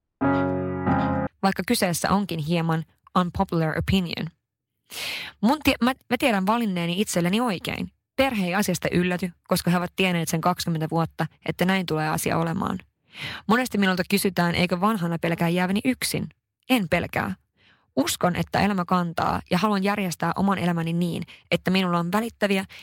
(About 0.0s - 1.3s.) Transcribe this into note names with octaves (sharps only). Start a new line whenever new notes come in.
F#2 C#3 F#3 C#4
F2 C#3 G#3 C4